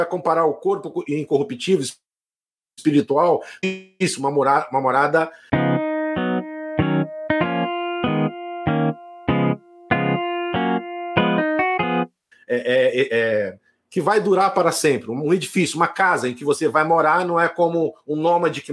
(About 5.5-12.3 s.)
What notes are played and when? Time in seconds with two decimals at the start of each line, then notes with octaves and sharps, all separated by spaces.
5.53 C#3 F3 B3 D#4
6.16 F#3 B3
6.79 D#3 F#3 C#4
7.30 D#4
7.41 F3 A#3 C#4 F4
8.04 D#3 G#3 B3
8.67 D#3 A#3 C#4
9.29 C#3 F3 G#3 B3
9.91 C#3 F3 G#3 B3 F4
10.54 F#3 A#3 C#4
11.17 F3 G#3 B3 B4
11.38 D#4
11.59 F#4
11.79 F3 B3 G#4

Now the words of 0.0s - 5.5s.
comparar o corpo incorruptível espiritual, isso, uma morada, uma morada